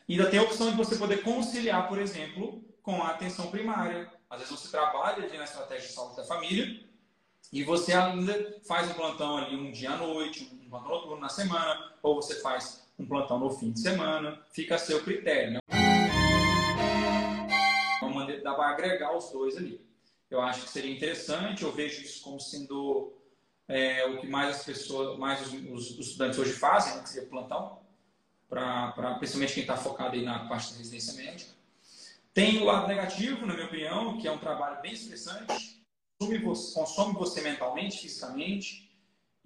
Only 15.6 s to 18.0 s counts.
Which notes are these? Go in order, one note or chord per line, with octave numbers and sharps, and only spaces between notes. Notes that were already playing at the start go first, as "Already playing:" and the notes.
F2 F3 G#3 F#5 G5 B6
G1 C2 F3 D#4 C6 A6
G#3 D#4 F4 E5
G5 C#6 C7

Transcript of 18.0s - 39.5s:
Uma maneira dá para agregar os dois ali. Eu acho que seria interessante, eu vejo isso como sendo é, o que mais as pessoas, mais os, os, os estudantes hoje fazem, né, que seria plantão, pra, pra, principalmente quem está focado aí na parte da residência médica. Tem o lado negativo, na minha opinião, que é um trabalho bem estressante, consome você, consome você mentalmente, fisicamente,